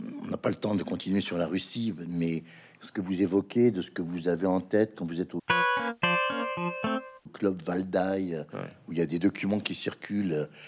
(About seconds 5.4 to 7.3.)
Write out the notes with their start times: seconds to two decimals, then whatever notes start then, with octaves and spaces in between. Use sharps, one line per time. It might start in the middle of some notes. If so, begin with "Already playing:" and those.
5.50 F3 B4 C#5
5.77 A#3 C#4
6.03 F3 C5 D5
6.30 A#3 C#4
6.57 F3
6.84 A3 C4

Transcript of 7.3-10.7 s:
club Valdaï, où il y a des documents qui circulent,